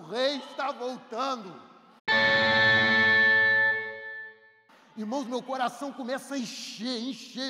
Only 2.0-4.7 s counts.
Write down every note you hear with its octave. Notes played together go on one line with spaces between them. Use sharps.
A4 C#5